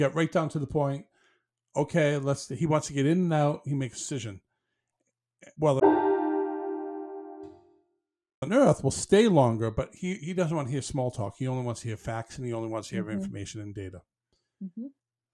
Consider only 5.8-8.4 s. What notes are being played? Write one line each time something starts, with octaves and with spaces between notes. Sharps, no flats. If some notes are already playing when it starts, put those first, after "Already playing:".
D#4 F4 G4 A5 A#5